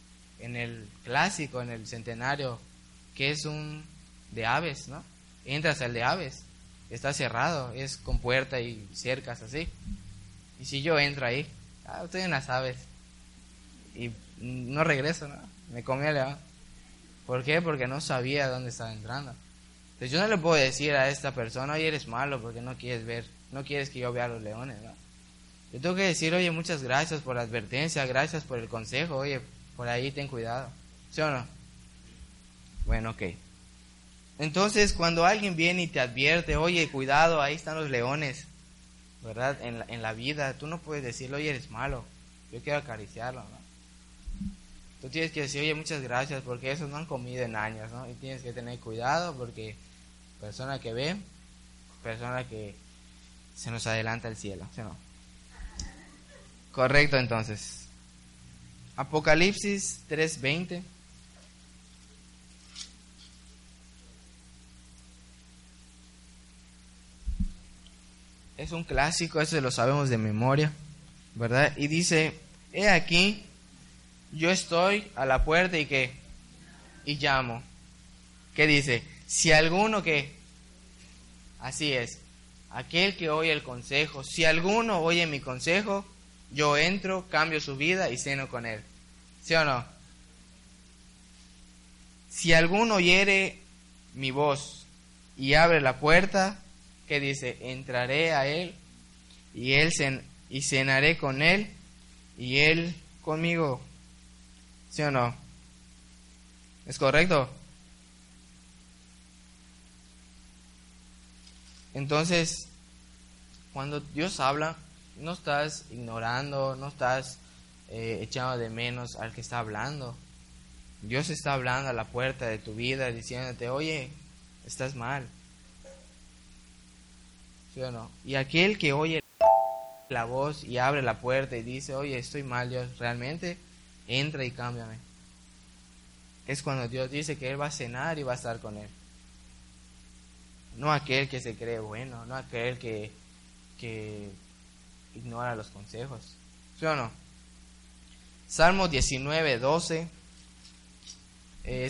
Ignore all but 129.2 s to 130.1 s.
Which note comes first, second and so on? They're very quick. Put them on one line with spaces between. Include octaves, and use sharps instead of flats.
E5 A5 G5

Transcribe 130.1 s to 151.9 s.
la voz y abre la puerta y dice, oye, estoy mal, Dios, realmente entra y cámbiame. Es cuando Dios dice que Él va a cenar y va a estar con Él. No aquel que se cree bueno, no aquel que, que ignora los consejos. ¿Sí o no? Salmo 19, 12. Eh,